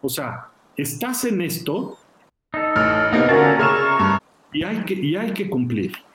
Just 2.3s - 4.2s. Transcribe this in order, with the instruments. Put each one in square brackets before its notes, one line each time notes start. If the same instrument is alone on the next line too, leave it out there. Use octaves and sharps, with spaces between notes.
[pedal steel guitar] D#4 A4
[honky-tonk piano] A1 F6
[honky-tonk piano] C3 A#3 B3 [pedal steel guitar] D#4
[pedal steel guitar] D3 F4 A5 [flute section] C#4 A#4 [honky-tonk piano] F#4
[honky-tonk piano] C#3 F6 E7 [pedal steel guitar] C#5 E5 [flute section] A#5 C#6
[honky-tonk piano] G2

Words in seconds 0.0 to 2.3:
O sea, estás en esto